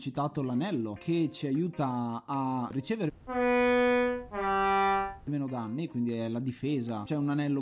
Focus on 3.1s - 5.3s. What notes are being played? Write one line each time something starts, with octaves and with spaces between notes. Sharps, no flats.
B3
G3